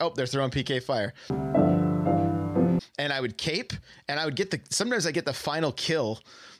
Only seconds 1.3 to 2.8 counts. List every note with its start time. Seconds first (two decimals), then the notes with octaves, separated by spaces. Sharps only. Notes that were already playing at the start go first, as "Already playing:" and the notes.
Already playing: D2 C3 G3
1.54 G2 D3 F3 E5
2.05 G2 E3 G3 F5
2.55 C3 F3 B3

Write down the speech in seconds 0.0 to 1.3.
oh, they're throwing PK fire.